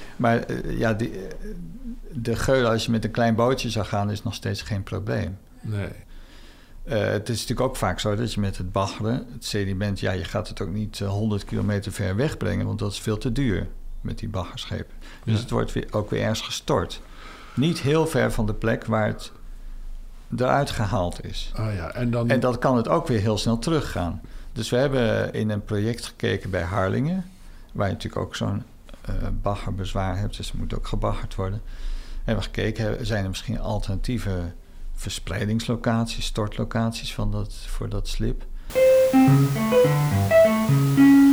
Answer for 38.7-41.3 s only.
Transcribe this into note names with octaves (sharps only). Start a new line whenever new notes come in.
C5
C4
C#3
A3
B4
D3
G2
E5
A3
C#3
C#4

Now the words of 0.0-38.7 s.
Maar eh, ja, die, eh, de geulen, als je met een klein bootje zou gaan, is nog steeds geen probleem. Nee. Eh, het is natuurlijk ook vaak zo dat je met het baggeren, het sediment, ja, je gaat het ook niet eh, 100 kilometer ver wegbrengen, want dat is veel te duur met die baggerschepen. Dus het wordt weer, ook weer ergens gestort. Niet heel ver van de plek waar het eruit gehaald is. Ah ja, en dan... En dan kan het ook weer heel snel teruggaan. Dus we hebben in een project gekeken bij Harlingen, waar je natuurlijk ook zo'n eh, baggerbezwaar hebt, dus er moet ook gebaggerd worden. Hebben we gekeken, hè, zijn er misschien alternatieve verspreidingslocaties, stortlocaties van dat, voor dat slip,